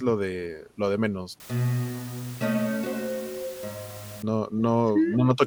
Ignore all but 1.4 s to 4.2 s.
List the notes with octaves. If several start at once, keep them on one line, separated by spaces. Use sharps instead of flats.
B2
A3 C#4 D#5
F#4 C5
G#2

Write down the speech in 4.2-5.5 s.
No, no, no noto